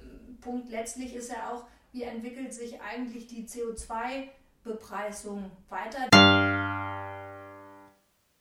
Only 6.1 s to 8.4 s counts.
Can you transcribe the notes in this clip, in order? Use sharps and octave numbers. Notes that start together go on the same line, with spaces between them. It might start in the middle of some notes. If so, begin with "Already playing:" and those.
G2 F5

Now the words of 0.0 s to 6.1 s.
Punkt letztlich ist ja auch, wie entwickelt sich eigentlich die CO2-Bepreisung weiter.